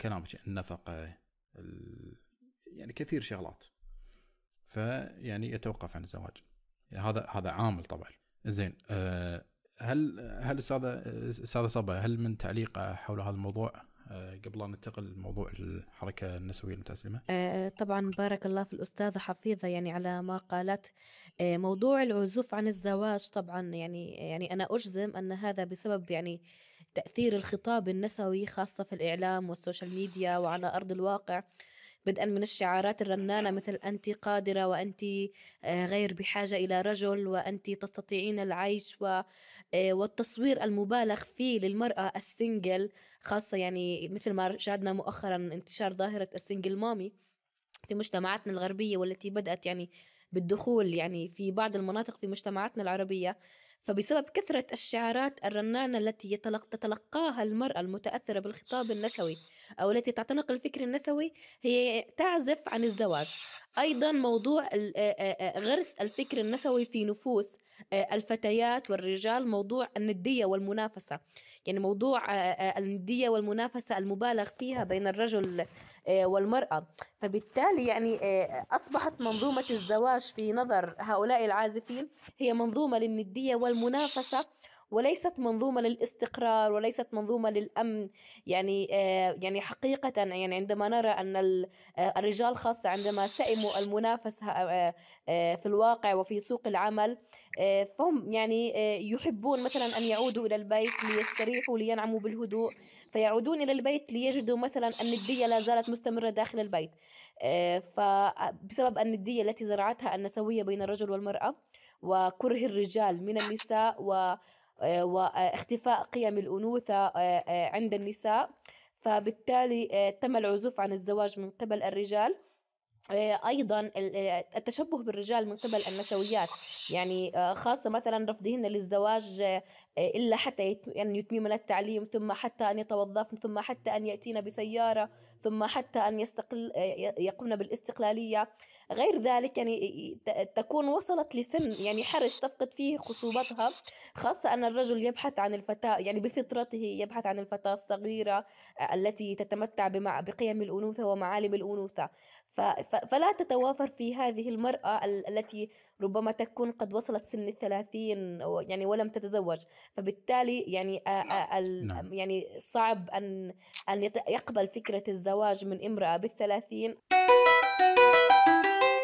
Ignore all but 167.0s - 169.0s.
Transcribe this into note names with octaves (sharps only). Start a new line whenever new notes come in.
F#4
B4
E5
G5
F#4
B4
E5
G5
E4
G4
C5